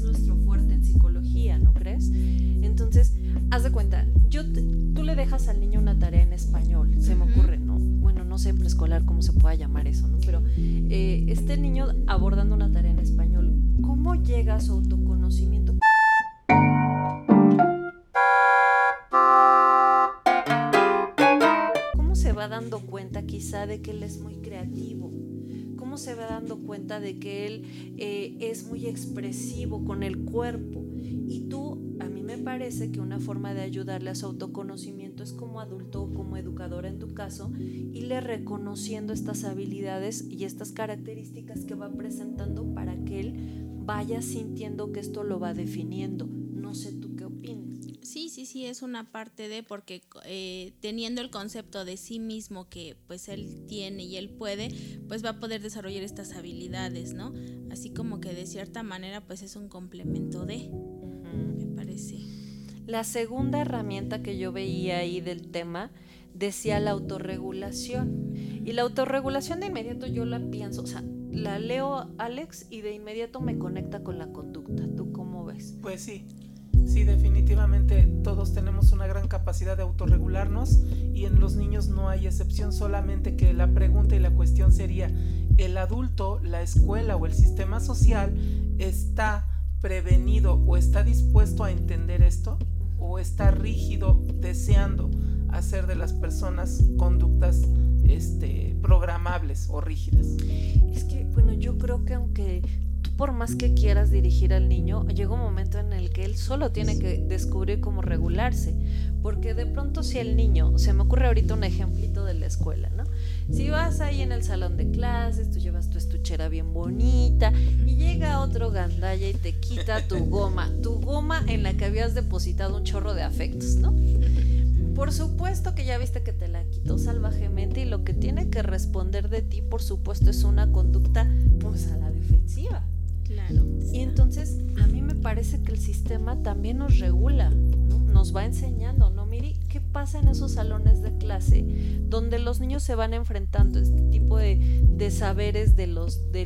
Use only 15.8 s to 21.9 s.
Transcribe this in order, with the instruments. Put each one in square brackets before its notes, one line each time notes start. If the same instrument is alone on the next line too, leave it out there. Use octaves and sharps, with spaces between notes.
[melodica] A5
[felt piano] G1 A3 F#5 A#5 C#7 D7
D3 G3 A3 A#3 D4
F4 F5
[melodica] B4 C#5 F5 G5
C4 F4 G4
[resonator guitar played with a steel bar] A#3 C4 F4 F#5
D3 A#3
G3 C4 F4 G4 G#4
D4 B4 C#5 G#5
G#3 D#4 E4 A#4
D5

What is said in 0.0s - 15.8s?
nuestro fuerte en psicología, ¿no crees? Entonces, haz de cuenta, yo te, tú le dejas al niño una tarea en español, se me ocurre, ¿no? Bueno, no sé en preescolar cómo se pueda llamar eso, ¿no? Pero eh, este niño abordando una tarea en español, ¿cómo llega a su autoconocimiento?